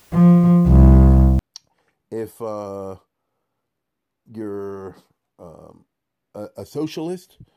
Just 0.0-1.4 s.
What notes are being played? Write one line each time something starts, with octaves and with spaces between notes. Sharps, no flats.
F3
C2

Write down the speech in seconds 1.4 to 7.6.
If uh, you're um, a, a socialist